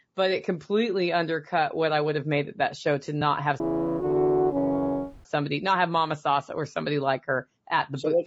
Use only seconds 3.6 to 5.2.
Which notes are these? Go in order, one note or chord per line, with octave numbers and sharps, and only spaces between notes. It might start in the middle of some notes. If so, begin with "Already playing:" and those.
Already playing: E2 C#3 E3 E4
E2 D3 F#4
F#2 C#3 E3 C#4